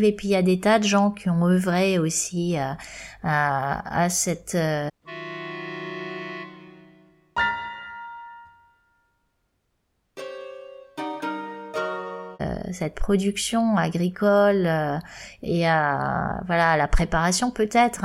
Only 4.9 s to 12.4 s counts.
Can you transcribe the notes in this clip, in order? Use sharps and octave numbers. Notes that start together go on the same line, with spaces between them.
D#3 F#3 F4 F#4 E5
A#5 F6 A6 B6
G4 C5 C#5
D#4 G4 D5 F#5
G3 D#4 A#4
F#3 F#4 A#4 C#5 D#5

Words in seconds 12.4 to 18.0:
cette production agricole et à voilà à la préparation peut-être.